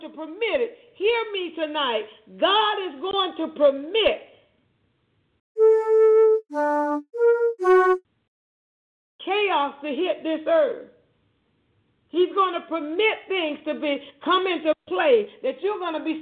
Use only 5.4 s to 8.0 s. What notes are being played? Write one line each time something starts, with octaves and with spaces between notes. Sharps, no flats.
A4
D4
A#4
F#4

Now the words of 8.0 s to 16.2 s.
chaos to hit this earth. He's going to permit things to be come into play that you're going to be